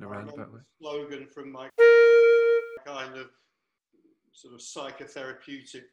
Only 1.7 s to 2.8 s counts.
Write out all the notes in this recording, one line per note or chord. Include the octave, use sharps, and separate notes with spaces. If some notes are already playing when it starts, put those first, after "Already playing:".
A#4